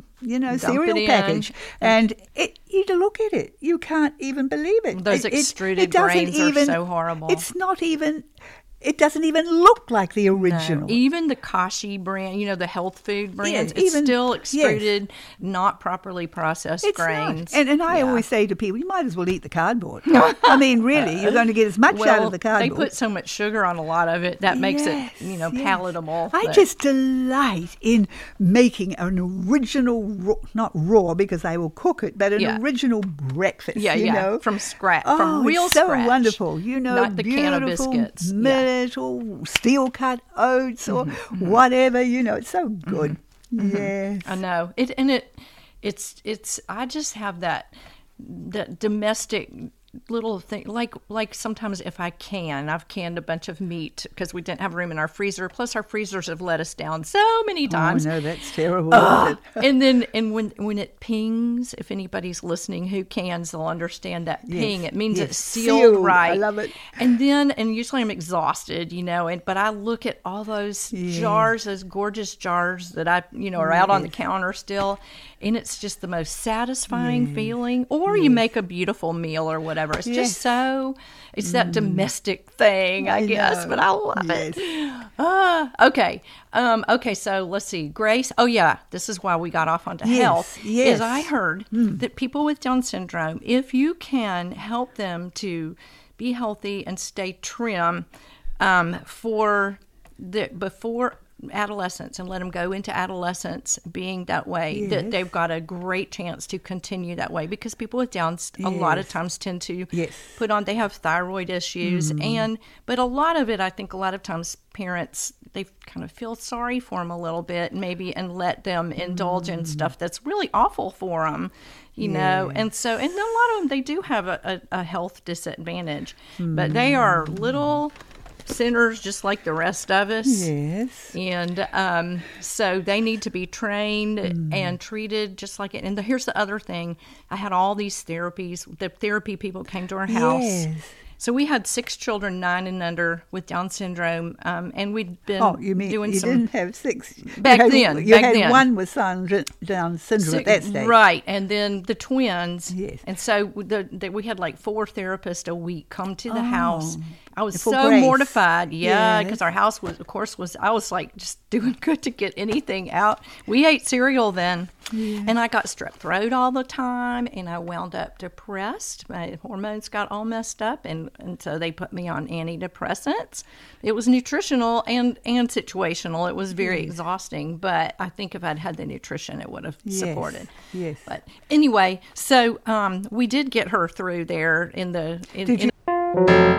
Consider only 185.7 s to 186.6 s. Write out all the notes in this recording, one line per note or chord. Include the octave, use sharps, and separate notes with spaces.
F4
F3 F#3
F1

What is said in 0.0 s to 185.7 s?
you know, Mm-hmm. Dump cereal it in. package, and it. You look at it, you can't even believe it. Those It- it- extruded it doesn't grains are even- so horrible. It's not even. It doesn't even look like the original. Even the Kashi brand, you know, the health food brands, it's even- still yes. extruded, not properly processed It's grains. not. And, and I Yeah. always say to people, you might as well eat the cardboard. I mean, really, you're going to get as much out of the cardboard. they put so much sugar on a lot of it that makes Yes, it, you know, yes. palatable. I but- just delight in making an original, not raw because I will cook it, but an Yeah. original breakfast. Yeah, you yeah, know? from scratch, Oh, from real it's so scratch. wonderful. You know, Not the can of beautiful biscuits. Metal steel cut oats or Mm-hmm, whatever. You know, it's so good. Yes. I know it, and it, it's it's. I just have that that domestic little thing like like sometimes if i can i've canned a bunch of meat because we didn't have room in our freezer plus our freezers have let us down so many Oh times no, that's terrible. and then and when when it pings if anybody's listening who cans they'll understand that Yes, ping it means yes, it's sealed, sealed. I love it. and then and usually i'm exhausted you know and but i look at all those Yeah. jars those gorgeous jars that i you know are out on the counter still and it's just the most satisfying feeling or you make a beautiful meal or whatever it's Yes. just so it's that domestic thing i, I guess know. but i love Yes. it Ah, okay. Um, okay, so let's see. Grace, oh yeah, this is why we got off onto Yes, health. yes. Is I heard that people with Down syndrome, if you can help them to be healthy and stay trim um, for the before adolescence and let them go into adolescence being that way that they've got a great chance to continue that way because people with downs a lot of times tend to Yes. put on they have thyroid issues mm-hmm. and but a lot of it i think a lot of times parents they kind of feel sorry for them a little bit maybe and let them indulge in mm. stuff that's really awful for them you know? And so and a lot of them they do have a, a, a health disadvantage but they are mm. little sinners just like the rest of us Yes. and um, so they need to be trained Mm. and treated just like it. And the, here's the other thing: I had all these therapies. The therapy people came to our house. Yes. So we had six children, nine and under, with Down syndrome, um, and we'd been Oh, you mean doing you some didn't have six? Back you had, then, you back had then. one with Down syndrome at that stage, Right, and then the twins. Yes. And so the, the, we had like four therapists a week come to the house. I was so Grace. mortified. Yeah, Yes. because our house was, of course, was I was like just doing good to get anything out. We ate cereal then, and I got strep throat all the time, and I wound up depressed. My hormones got all messed up, and, and so they put me on antidepressants. It was nutritional and and situational. It was very exhausting, but I think if I'd had the nutrition, it would have Yes, supported. yes. But anyway, so um, we did get her through there in the in, Did in